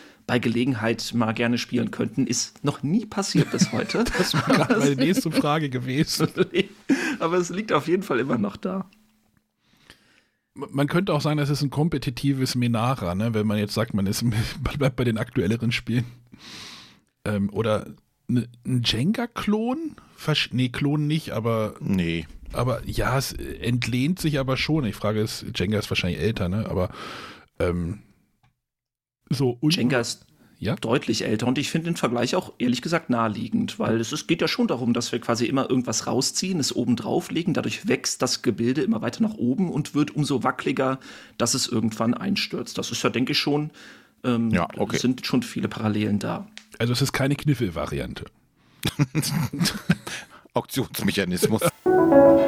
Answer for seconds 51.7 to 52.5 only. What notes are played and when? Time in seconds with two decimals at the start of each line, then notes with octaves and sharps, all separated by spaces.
51.86 F#4
51.98 E4
52.12 C#4
52.25 E4